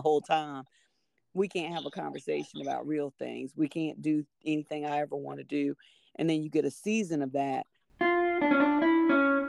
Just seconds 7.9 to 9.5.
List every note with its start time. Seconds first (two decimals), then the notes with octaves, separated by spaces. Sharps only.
8.01 F4
8.42 D4
8.51 C#4
8.60 D4
8.82 E4
9.09 C#4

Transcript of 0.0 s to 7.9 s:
whole time, we can't have a conversation about real things. We can't do anything I ever want to do. And then you get a season of that.